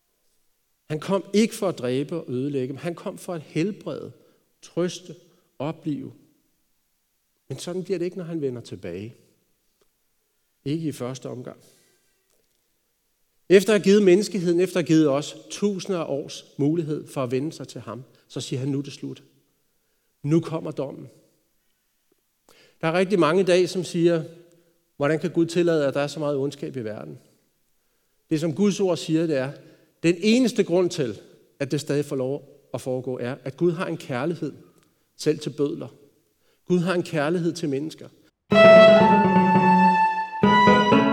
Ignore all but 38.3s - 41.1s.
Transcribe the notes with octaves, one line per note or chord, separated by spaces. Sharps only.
G#3 E5
F#3 A3
F#3 A3
G#3
F#3 A3 A5
G#3
F#3
F#3
F#3
G#3 B5
G#3 B3
A3 C#4